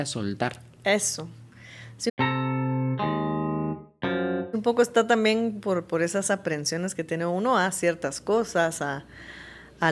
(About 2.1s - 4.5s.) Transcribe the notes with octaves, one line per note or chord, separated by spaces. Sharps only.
C3 A4 A#5
D#2 G#3
F#2 F3